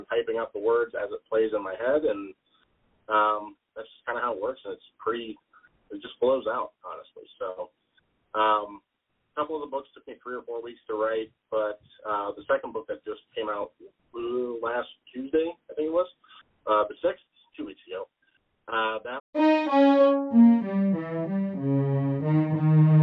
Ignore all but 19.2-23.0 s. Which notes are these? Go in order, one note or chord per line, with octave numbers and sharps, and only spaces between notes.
D#4
C#4
A#3
G3
E3
G3
C#3
D#3
D#3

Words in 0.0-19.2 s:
I'm typing out the words as it plays in my head, and um, that's just kind of how it works. And it's pretty, it just flows out honestly. So Um, a couple of the books took me three or four weeks to write, but uh, the second book that just came out last Tuesday, I think it was, uh, the sixth, two weeks ago. Uh, that